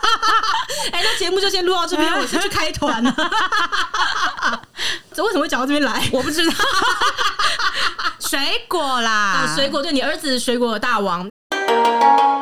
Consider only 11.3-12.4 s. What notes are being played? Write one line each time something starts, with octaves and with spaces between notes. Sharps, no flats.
G4
A#3
A#3
C#4
C#4